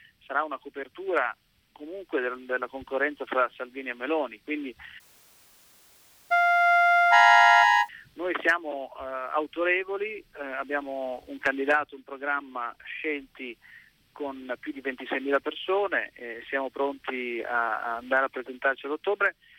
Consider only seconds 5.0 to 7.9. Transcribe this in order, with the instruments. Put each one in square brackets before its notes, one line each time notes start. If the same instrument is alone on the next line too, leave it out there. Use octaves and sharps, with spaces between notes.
[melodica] F5
[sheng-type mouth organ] G#5 A#5 B5